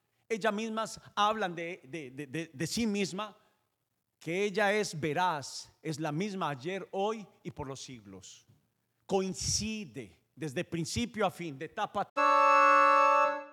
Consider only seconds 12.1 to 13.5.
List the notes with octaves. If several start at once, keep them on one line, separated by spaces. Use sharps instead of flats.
D4 C#5 E6